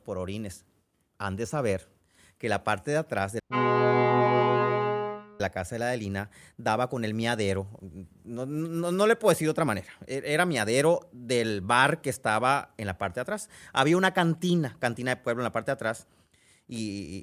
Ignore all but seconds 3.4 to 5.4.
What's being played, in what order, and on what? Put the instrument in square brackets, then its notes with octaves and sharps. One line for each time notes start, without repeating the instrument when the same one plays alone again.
[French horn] B2 [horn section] G#3